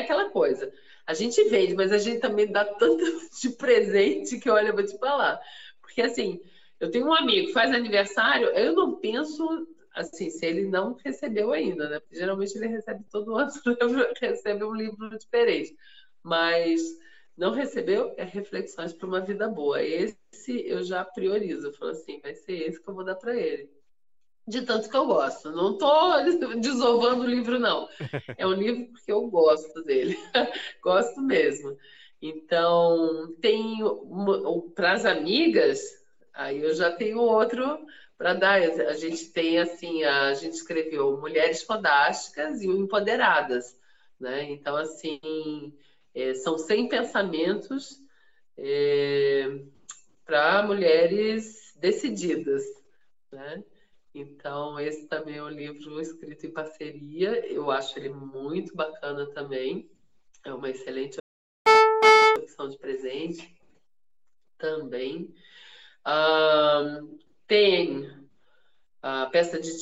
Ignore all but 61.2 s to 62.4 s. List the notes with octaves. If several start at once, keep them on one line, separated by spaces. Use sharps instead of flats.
A4
A4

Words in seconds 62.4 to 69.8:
opção de presente também. Ah, tem a peça de